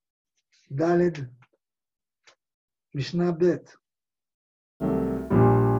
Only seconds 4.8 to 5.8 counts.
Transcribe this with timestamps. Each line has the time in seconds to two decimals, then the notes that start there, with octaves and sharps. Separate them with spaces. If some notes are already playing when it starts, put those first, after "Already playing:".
Already playing: C2 C3 D#3 F#3 A3
5.30 A#1 A#2 G3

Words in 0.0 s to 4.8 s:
ד', משנה ב',